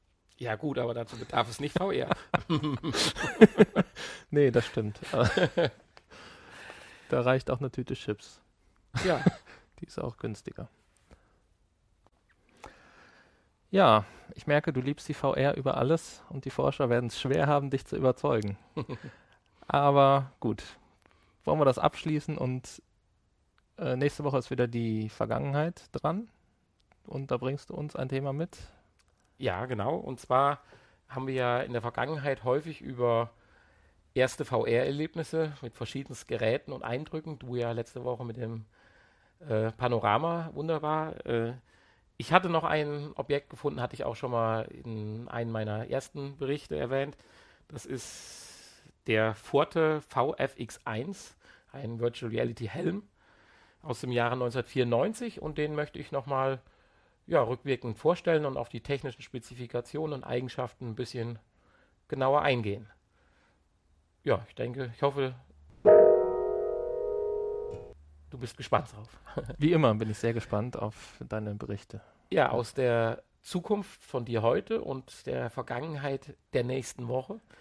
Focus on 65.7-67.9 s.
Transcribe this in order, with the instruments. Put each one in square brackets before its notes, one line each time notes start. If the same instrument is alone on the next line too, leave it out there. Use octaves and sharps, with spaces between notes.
[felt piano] F#4 G#4 A#4 B4 D#5 E5